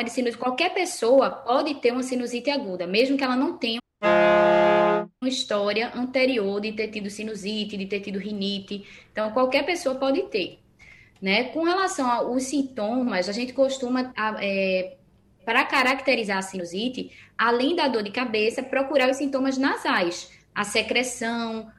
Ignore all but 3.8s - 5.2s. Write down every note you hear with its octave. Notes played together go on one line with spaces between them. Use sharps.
F3 G#3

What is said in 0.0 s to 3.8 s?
de sinusite. Qualquer pessoa pode ter uma sinusite aguda, mesmo que ela não tenha